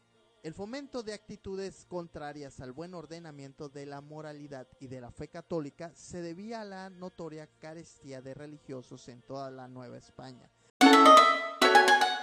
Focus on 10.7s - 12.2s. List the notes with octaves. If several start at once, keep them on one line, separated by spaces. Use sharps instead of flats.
C#4 E4 A4 F#5
E5
D#5
E5
F#4 A4 C#5 E5
G#5
G#5
F#5